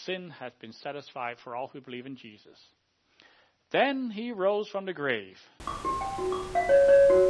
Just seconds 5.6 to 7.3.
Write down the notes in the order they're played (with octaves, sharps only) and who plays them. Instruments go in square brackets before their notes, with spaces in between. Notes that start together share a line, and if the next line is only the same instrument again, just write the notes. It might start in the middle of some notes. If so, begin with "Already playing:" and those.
[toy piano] D6
G4
G5
F#4
D6
F5
C#5
C#5
F#4